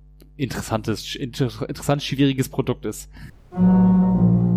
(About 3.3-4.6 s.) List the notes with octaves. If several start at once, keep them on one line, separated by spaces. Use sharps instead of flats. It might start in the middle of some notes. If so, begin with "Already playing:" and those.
A1 F#3
A#1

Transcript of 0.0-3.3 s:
interessantes, inter, interessant schwieriges Produkt ist,